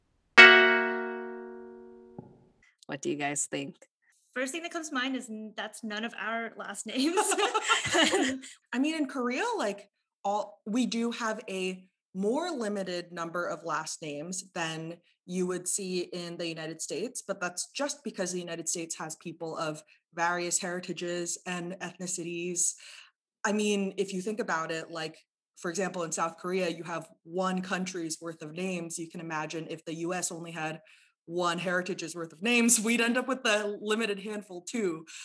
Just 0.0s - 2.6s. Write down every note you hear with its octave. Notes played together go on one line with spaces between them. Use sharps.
A#3 F#4 E5 F#5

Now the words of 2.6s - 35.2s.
What do you guys think? First thing that comes to mind is that's none of our last names. I mean, in Korea, like all we do have a more limited number of last names than you would see in the United States, but that's just because the United States has people of various heritages and ethnicities. I mean, if you think about it, like, for example, in South Korea, you have one country's worth of names. You can imagine if the US only had one heritage's worth of names, we'd end up with a limited handful too.